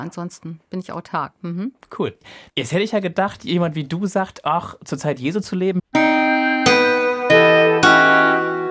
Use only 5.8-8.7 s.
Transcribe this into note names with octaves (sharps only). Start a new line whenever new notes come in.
C4 D#4 G6
B3
E3 G4 A4 D#5
C#4 E4 F#4 G4 D#5